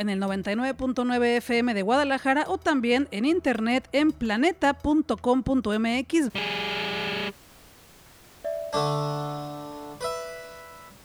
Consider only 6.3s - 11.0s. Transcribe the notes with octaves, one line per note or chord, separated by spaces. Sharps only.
G3 G#4
D5 E5
D3 A3 D4 D5 D6
B4 E5